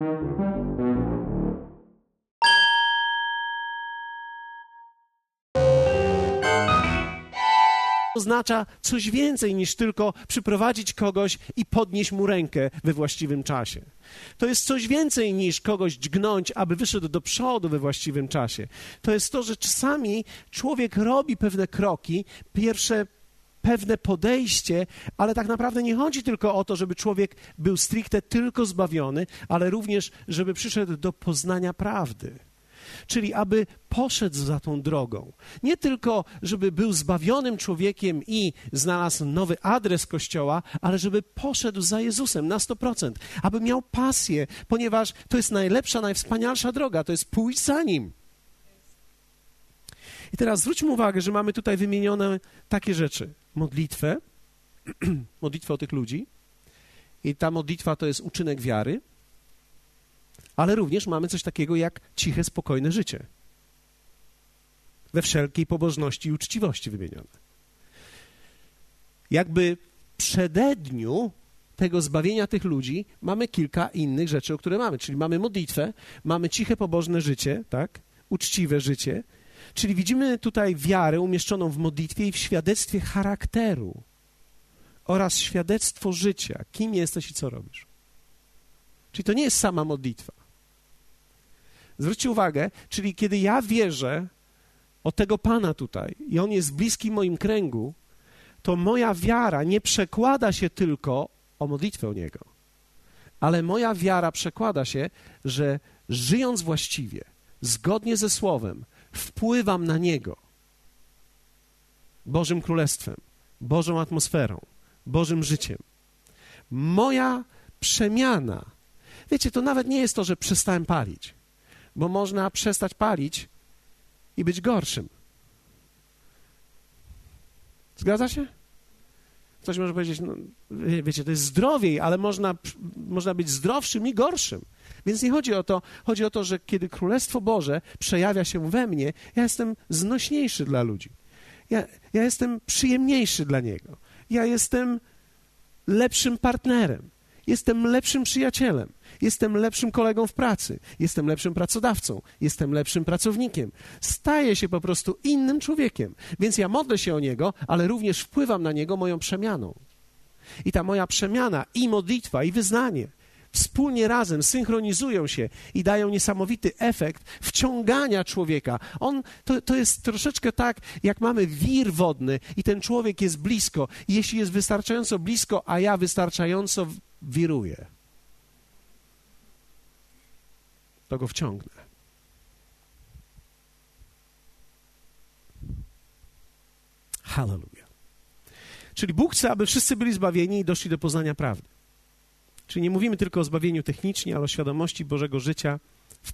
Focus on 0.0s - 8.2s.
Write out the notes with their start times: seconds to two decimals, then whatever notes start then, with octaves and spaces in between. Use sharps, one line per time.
0.01 D#3
0.21 C#2
0.38 G3
0.54 G1
0.78 B2
0.95 A#1
1.24 D1
2.42 A#5 G#6 G7
5.55 D#2 C#3 C5 F#5
5.86 F#2 G4
6.42 G#2 A4 D#5 F#5 C6 F#6 G6
6.68 B1 E2 D#6
6.84 G#1 E2 E4 F#4
7.35 F#5 G5 A5 B5